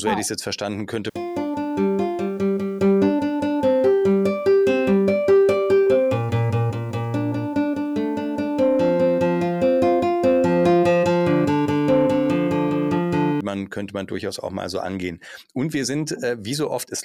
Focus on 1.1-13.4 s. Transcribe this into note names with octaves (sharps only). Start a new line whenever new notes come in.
F4
D4
D4
G3
F4
G3
G3
G3
G3
D4
D4
D4
C4
G4
G3
D5
G4
C4
G3
D5
G4
D5
G4
C4
A#2
A#2
A#2
A#2
A#2
D4
D4
D4
D4
A3
D4
D4
C4
F3
C4
F3
F4
C4
F4
F4
C4
F3
F4
F3
F3
D3
D3
D3
C4
D3
F3
D3
F3
F3
D3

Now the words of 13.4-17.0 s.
man, könnte man durchaus auch mal so angehen. Und wir sind, äh, wie so oft es